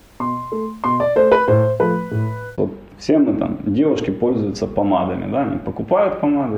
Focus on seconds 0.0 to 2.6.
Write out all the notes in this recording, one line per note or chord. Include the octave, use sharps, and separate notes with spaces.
B2 C6
A3
B2 C6
D5
A3 C5
B4
A2 C5
F3 A3 B4
A2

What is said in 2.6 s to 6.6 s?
Вот все мы там, девушки пользуются помадами, да, они покупают помады.